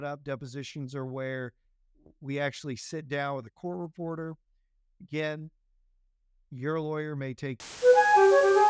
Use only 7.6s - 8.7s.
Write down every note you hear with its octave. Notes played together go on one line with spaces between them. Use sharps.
B4
G#5
G4
C#5
G4
G#4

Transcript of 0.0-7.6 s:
up. Depositions are where we actually sit down with a court reporter. Again, your lawyer may take